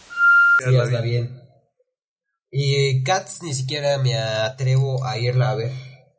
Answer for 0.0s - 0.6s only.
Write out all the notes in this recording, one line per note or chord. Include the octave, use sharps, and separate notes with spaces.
F6